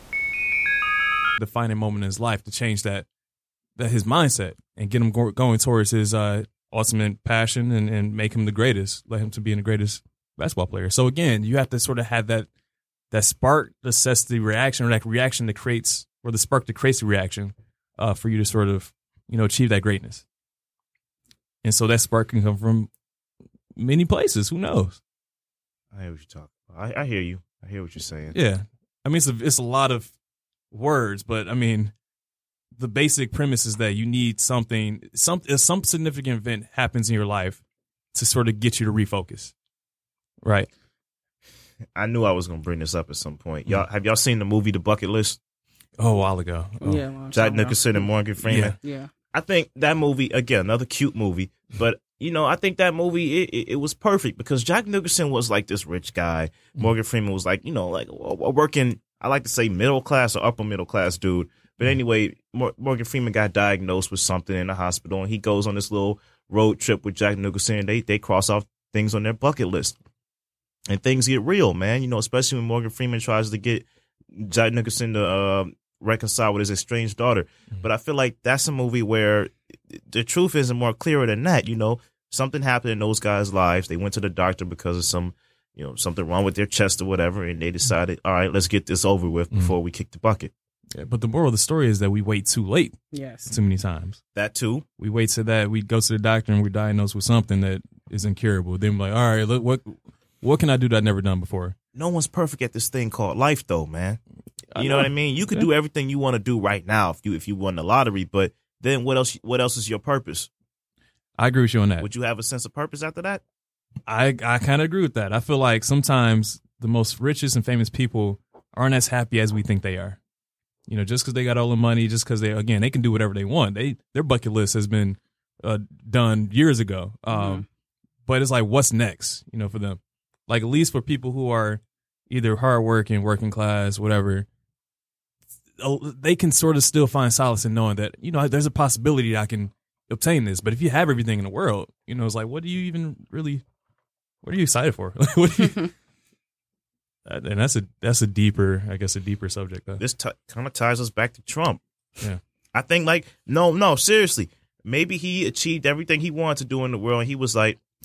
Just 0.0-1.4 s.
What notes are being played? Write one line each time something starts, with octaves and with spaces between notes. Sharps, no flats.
C#7
D#7
D7
G#6
D#6
E6
E6
F6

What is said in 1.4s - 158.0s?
defining moment in his life to change that that his mindset and get him go- going towards his uh, ultimate passion and, and make him the greatest, let him to being the greatest basketball player. So again, you have to sort of have that that spark to assess the reaction or that reaction that creates or the spark that creates the reaction uh, for you to sort of you know achieve that greatness. And so that spark can come from many places. Who knows? I hear what you're talking about. I, I hear you. I hear what you're saying. Yeah, I mean it's a it's a lot of words, but I mean the basic premise is that you need something some some significant event happens in your life to sort of get you to refocus. Right. I knew I was gonna bring this up at some point. Y'all mm. have y'all seen the movie The Bucket List? Oh, a while ago. Oh. Yeah, well, Jack somehow. Nicholson and Morgan Freeman. Yeah. Yeah. I think that movie again, another cute movie, but you know, I think that movie it, it, it was perfect because Jack Nicholson was like this rich guy. Mm. Morgan Freeman was like, you know, like a a working. I like to say middle class or upper middle class dude. But mm-hmm. anyway, Morgan Freeman got diagnosed with something in the hospital, and he goes on this little road trip with Jack Nicholson. And they they cross off things on their bucket list, and things get real, man. You know, especially when Morgan Freeman tries to get Jack Nicholson to uh, reconcile with his estranged daughter. Mm-hmm. But I feel like that's a movie where the truth isn't more clearer than that. You know, something happened in those guys' lives. They went to the doctor because of some, you know, something wrong with their chest or whatever, and they mm-hmm. decided, all right, let's get this over with before we kick the bucket. Yeah, but the moral of the story is that we wait too late Yes. too many times. That too. We wait to that we go to the doctor and we're diagnosed with something that is incurable. Then we're like, all right, look what what can I do that I've never done before? No one's perfect at this thing called life, though, man. I You know know. what I mean? You could do everything you want to do right now if you if you won the lottery, but then what else? What else is your purpose? I agree with you on that. Would you have a sense of purpose after that? I I kind of agree with that. I feel like sometimes the most richest and famous people aren't as happy as we think they are. You know, just because they got all the money, just because they again they can do whatever they want. They their bucket list has been uh, done years ago. Um, But it's like, what's next? You know, for them, like at least for people who are either hardworking, working class, whatever, they can sort of still find solace in knowing that you know there's a possibility I can obtain this. But if you have everything in the world, you know, it's like, what do you even really? What are you excited for? what do you, and that's a that's a deeper, I guess, a deeper subject. Though. this t- kind of ties us back to Trump. Yeah. I think like no, no, seriously. Maybe he achieved everything he wanted to do in the world, and he was like,